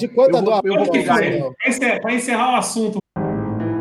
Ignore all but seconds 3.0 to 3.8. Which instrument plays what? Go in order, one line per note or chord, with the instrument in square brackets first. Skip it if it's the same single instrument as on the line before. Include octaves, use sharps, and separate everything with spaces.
[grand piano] G#1 [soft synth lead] G3
[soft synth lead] A2
[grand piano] E3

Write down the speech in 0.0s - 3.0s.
de quanto eu vou, eu vou pegar ele. Vai encerrar, o assunto.